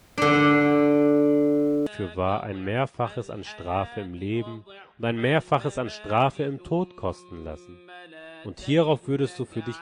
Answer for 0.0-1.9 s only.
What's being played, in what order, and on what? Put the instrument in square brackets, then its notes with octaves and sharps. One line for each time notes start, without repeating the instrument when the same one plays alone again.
[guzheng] D3 D4